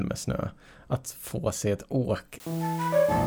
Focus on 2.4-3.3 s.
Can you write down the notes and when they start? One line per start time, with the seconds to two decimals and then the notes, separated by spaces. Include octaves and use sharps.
2.46 E3
2.61 A5
2.78 B5
2.92 C#5 D5 G#6
3.08 A#1 E2 G#2 A5